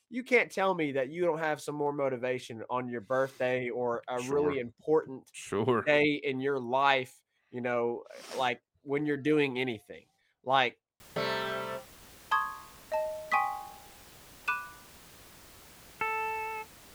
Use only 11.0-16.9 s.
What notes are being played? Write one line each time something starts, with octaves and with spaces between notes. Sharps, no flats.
C3 G3 A3
A5 C6 C#6 D#6 G#6
D#5 A5
G5 G#5 C6 C#6 D#6 B6
B5 D6 F#6 D#7 E7
A4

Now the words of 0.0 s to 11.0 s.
You can't tell me that you don't have some more motivation on your birthday or a really important sure. day in your life, you know, like when you're doing anything. Like